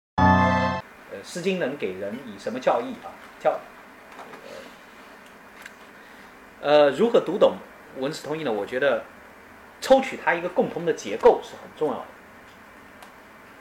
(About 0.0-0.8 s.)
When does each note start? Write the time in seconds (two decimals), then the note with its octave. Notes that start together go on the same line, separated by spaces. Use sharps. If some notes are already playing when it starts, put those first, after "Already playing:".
0.18 F#2 B2 C5 E5 A5 C6